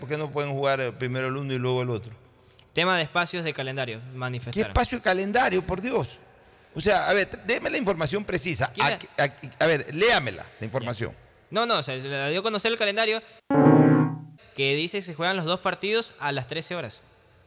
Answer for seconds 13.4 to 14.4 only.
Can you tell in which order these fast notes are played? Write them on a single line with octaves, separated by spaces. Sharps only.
C#4 D3 C4 B2 D#3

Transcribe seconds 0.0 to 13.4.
¿Por qué no pueden jugar primero el uno y luego el otro? Tema de espacios de calendario, manifestaron. ¿Qué espacio de calendario, por Dios? O sea, a ver, déme la información precisa. A, ver, léamela, la información. No, no, o sea, se le dio a conocer el calendario